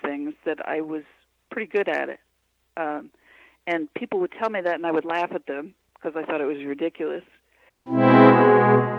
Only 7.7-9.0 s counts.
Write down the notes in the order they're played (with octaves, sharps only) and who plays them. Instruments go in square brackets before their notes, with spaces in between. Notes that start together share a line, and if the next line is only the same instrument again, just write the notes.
[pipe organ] B2 G#3 C4 E4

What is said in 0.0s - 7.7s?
things that I was pretty good at it. Um, and people would tell me that, and I would laugh at them because I thought it was ridiculous.